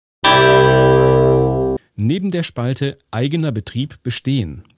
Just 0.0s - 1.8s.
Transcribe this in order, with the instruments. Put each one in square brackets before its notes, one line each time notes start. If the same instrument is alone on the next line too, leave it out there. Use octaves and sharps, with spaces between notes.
[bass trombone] C2 [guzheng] E4 G4 D5